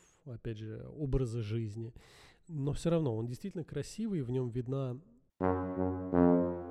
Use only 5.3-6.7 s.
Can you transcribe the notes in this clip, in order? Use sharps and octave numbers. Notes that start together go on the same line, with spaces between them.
F#2
F#2
F2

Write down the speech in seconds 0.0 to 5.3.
опять же, образа жизни. Но все равно он действительно красивый, в нем видна